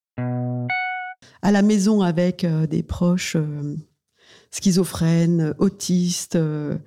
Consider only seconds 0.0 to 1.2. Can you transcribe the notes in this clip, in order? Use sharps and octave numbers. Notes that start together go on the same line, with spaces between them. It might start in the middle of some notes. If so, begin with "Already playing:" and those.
B2
F#5